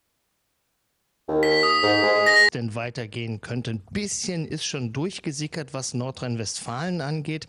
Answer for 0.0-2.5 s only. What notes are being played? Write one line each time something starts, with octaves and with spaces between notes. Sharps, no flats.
D#2
B6
D#6
G#2
G#3
A#6